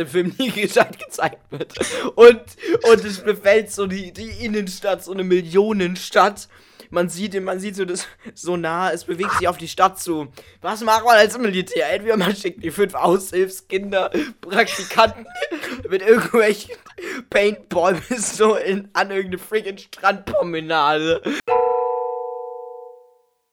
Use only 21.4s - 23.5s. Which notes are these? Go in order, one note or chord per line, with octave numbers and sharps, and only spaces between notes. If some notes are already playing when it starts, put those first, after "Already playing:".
A#4 B4 F#5 A5 B5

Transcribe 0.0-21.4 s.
im Film nie gescheit gezeigt wird. Und, und es befällt so die, die Innenstadt, so eine Millionenstadt. Man sieht, man sieht so das so nah, es bewegt sich auf die Stadt zu. Was macht man als Militär? Entweder man schickt die fünf Aushilfskinder, Praktikanten mit irgendwelchen Paintball-Pistolen an irgendeine freaking Strandpromenade,